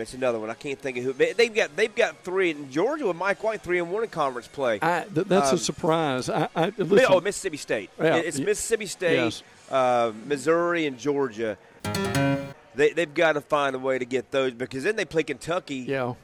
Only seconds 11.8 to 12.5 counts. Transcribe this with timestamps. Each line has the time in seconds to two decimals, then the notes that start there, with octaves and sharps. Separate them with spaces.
11.85 G#2
11.95 G3
12.05 A#2
12.15 C#3